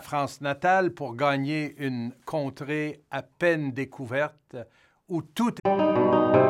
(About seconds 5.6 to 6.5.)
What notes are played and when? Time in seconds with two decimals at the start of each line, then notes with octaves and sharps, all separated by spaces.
5.65 G3
5.79 D#4
5.95 B2
6.12 D#4
6.34 C3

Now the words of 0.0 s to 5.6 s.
France natale pour gagner une contrée à peine découverte où tout